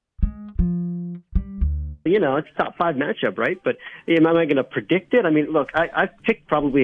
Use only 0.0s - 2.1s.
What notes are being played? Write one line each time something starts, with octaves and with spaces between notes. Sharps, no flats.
G#3
F3
G3
D2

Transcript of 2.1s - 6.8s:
you know, it's a top five matchup, right? But am I going to predict it? I mean, look, I, I've picked probably